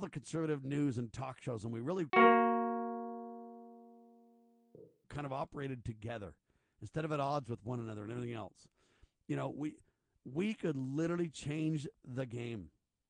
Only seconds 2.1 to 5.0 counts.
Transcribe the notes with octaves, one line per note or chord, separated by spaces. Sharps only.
A#3 F#4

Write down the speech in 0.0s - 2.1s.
the conservative news and talk shows and we really